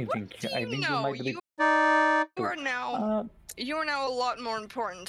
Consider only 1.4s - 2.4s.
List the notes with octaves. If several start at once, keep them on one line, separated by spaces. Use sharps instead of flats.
D#4 D5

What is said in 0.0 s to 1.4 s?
What think, do I you think know? you might be You